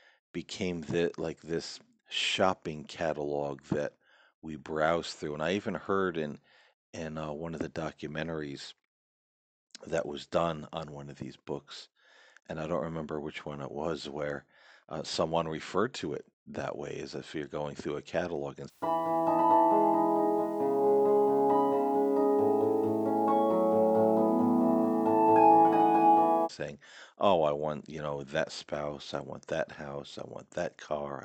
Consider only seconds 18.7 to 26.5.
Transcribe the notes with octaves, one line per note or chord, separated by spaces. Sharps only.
E3 B5
E3
D#4 A5
B5
E3 A5
G#3
D#4
D#4
G#3
C#3
G#3
G#3
C#3
D#4 B5
C#3
G#3
D#4
A2
A2
A2
C#4
C#4 C#6
F#3
A2
A2
B3
A2
E3
E3
A2 A5
A2
G#5
E3
F#5
D#4 G#5
F#5
E3 G#5
E3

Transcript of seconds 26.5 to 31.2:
saying, "Oh, I want you know that spouse, I want that house, I want that car,